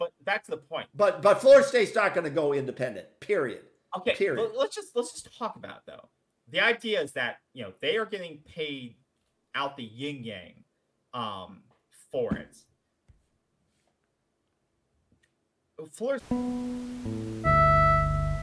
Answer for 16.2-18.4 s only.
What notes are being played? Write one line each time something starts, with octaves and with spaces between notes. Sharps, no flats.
B3
A2
G1 D2 E5